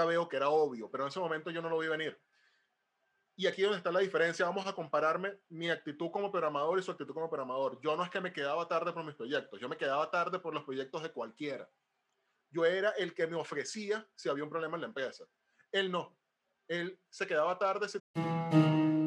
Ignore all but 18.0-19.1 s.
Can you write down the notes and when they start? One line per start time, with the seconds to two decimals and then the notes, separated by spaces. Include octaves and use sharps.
18.16 E3
18.52 D#3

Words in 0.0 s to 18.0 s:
veo que era obvio, pero en ese momento yo no lo vi venir. Y aquí donde está la diferencia, vamos a compararme mi actitud como programador y su actitud como programador. Yo no es que me quedaba tarde por mis proyectos, yo me quedaba tarde por los proyectos de cualquiera. Yo era el que me ofrecía si había un problema en la empresa. Él no. Él se quedaba tarde si